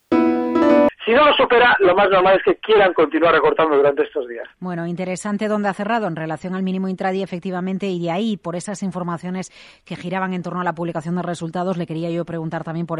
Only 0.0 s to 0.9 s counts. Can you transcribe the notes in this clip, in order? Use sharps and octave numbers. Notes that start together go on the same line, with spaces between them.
B3 E4
E4
D4
B3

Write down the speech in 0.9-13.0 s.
Si no lo supera, lo más normal es que quieran continuar recortando durante estos días. Bueno, interesante dónde ha cerrado en relación al mínimo intradía, efectivamente, y de ahí, por esas informaciones que giraban en torno a la publicación de resultados, le quería yo preguntar también por